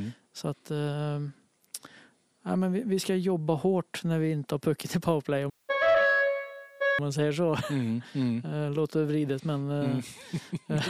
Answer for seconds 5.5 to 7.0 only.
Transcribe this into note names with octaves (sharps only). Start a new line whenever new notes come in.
C#5
E5
C#5
C#5